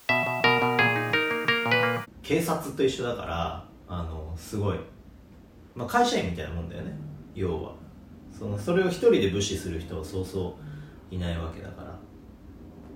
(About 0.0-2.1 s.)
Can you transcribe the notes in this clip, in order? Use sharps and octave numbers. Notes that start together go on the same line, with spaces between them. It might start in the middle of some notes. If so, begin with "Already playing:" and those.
B2 E5
B2
B2 A#4
B2
A#2 G#4
D#4
D#4 A#4
A#3
A#3 A#4
A#2
B4
A#3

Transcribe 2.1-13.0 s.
警察と一緒だからあのすごい、まあ、会社員みたいなもんだよね、要は。そのそれを一人で無視する人はそうそういないわけだから。